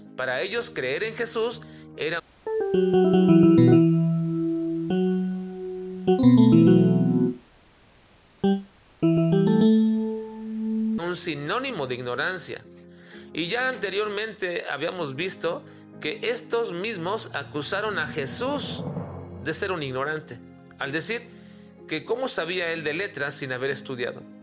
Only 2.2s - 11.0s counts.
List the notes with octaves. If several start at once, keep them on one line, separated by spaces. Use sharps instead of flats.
A4
G4
F#3 F#4
F#3 F#4
E4
F#3 F#4
E3 E4
E3 E4
B2 B3
F#4
E3 E4
F#3 F#4
F#3 F#4
C4
B2 B3
A3
E3 E4
F#3 F#4
G3 G4
E3 E4
E3 E4
G3 G4
A3 A4
A3 A4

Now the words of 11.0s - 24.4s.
un sinónimo de ignorancia. Y ya anteriormente habíamos visto que estos mismos acusaron a Jesús de ser un ignorante, al decir que cómo sabía él de letras sin haber estudiado.